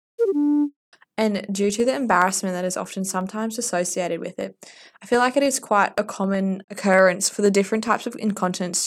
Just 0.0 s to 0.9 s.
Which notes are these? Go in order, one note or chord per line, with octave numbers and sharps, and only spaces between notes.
A#4
G4
D4